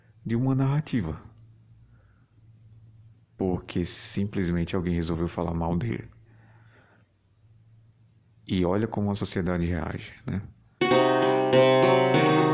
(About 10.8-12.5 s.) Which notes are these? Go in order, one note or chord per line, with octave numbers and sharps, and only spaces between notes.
F#4
C3 D#4
G3
C3
F#3
D#3 F#4
D#4
F#4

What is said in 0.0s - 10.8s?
de uma narrativa. Porque simplesmente alguém resolveu falar mal dele. E olha como a sociedade reage, né?